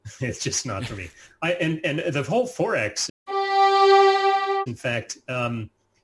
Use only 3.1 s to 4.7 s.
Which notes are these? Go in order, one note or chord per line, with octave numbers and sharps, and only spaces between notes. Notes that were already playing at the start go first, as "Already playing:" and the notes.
G4